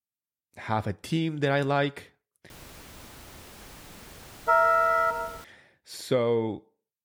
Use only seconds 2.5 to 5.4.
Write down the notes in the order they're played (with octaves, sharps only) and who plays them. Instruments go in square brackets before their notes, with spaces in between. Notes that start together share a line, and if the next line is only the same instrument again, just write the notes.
[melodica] A#4 E5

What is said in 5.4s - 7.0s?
So,